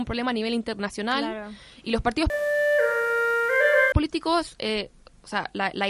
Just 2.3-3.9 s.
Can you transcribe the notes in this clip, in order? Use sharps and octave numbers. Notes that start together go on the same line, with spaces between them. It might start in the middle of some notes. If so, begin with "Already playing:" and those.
Already playing: D5
A#4
C5
D5
C5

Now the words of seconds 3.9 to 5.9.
políticos o sea, la,